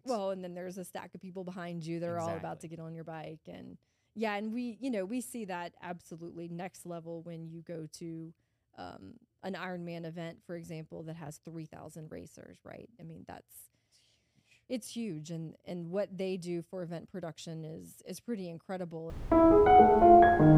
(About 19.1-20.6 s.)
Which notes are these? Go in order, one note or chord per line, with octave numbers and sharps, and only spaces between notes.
E4
G#4
F#5
A3
F4
G#6
D#3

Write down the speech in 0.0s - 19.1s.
Well, and then there's a stack of people behind you that are all about to get on your bike and yeah, and we, you know, we see that absolutely next level when you go to um, an Ironman event, for example, that has 3,000 racers, right? I mean, that's it's huge and and what they do for event production is is pretty incredible.